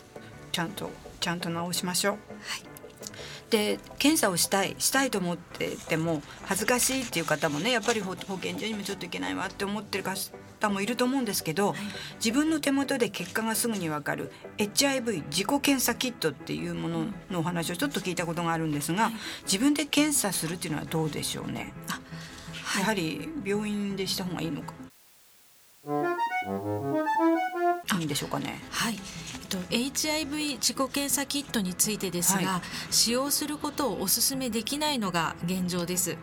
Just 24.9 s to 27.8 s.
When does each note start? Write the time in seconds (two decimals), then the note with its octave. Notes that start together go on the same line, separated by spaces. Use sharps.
25.86 D3
26.02 F4
26.18 A#5
26.31 F#5
26.44 G2
26.60 G#2
26.79 C#3
26.92 D#4
27.06 A5
27.19 E4
27.35 F#5
27.54 F4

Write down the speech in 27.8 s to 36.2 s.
いいんでしょうかね。はい。と HIV 自己検査キットについてですが、はい、使用することをお勧めできないのが現状です。